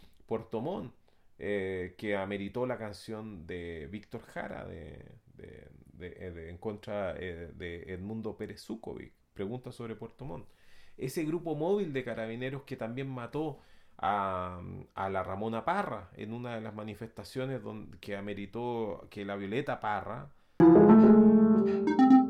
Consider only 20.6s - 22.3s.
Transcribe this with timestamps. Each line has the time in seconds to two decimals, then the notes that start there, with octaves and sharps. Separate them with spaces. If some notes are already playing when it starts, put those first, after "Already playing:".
Already playing: E3 F3 E4
20.75 G#3
20.89 A3
21.03 G#3
21.54 G3
21.87 D#4
21.99 C4
22.10 C4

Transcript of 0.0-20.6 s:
Puerto Montt eh, que ameritó la canción de Víctor Jara de, de, en contra eh, de Edmundo Pérez Zukovic, Pregunta sobre Puerto Montt. Ese grupo móvil de carabineros que también mató a, la Ramona Parra en una de las manifestaciones donde, que ameritó que la Violeta Parra